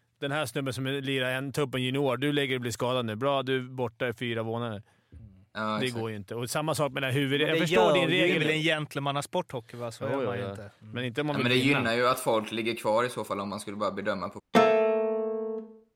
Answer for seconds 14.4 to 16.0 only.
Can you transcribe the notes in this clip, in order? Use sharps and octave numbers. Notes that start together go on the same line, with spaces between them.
A3 A#3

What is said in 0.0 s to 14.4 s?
den här snubben som lirar en, tar upp en junior, du lägger och blir skadad nu. Bra, du är borta i fyra månader. Ja, det går ju inte. Och samma sak med den här huvudet. Jag förstår gör din ju Det är regel. väl en gentlemannasport hockey va? Så Jo, gör man ju ja. inte. Men inte om man Ja, men det vinna. gynnar ju att folk ligger kvar i så fall om man skulle bara bedöma på